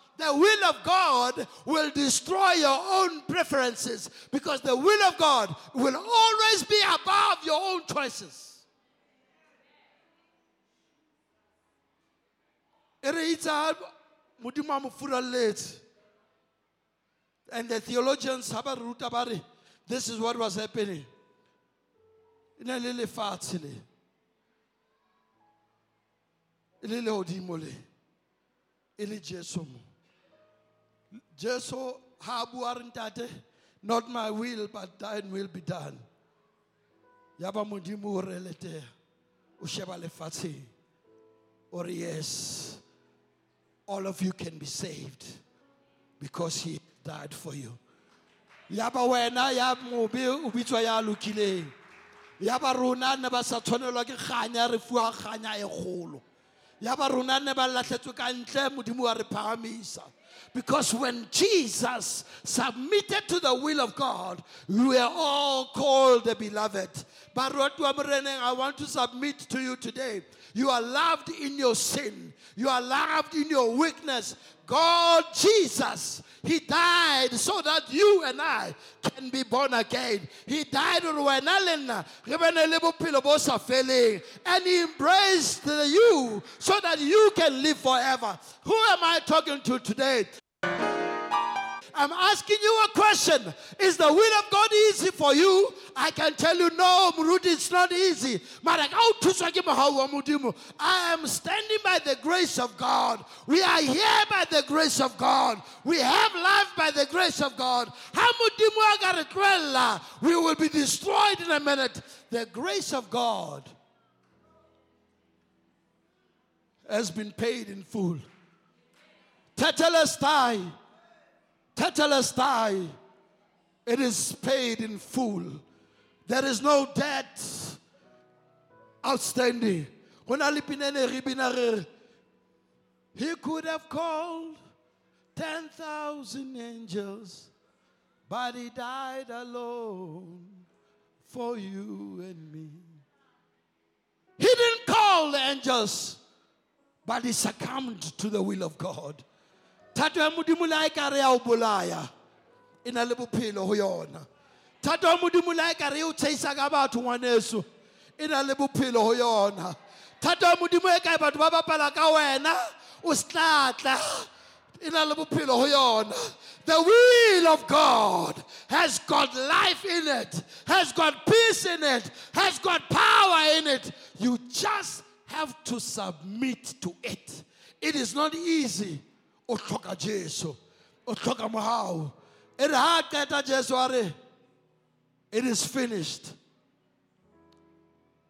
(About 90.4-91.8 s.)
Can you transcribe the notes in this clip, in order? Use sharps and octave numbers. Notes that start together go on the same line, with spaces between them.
C2 F3 C#5 D5 F#6
A#3 D#4 F4 G#4
G#5 A#5 B5 D6
G5